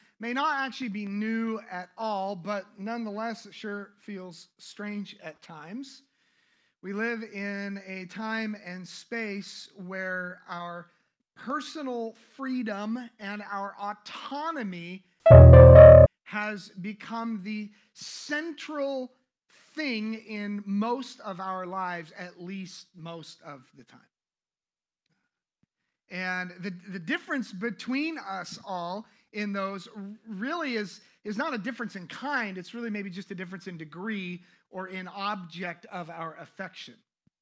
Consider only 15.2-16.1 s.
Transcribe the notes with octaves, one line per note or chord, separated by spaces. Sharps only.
E5
E2 B2 C#5 D#5
C5 D5
C#5 D#5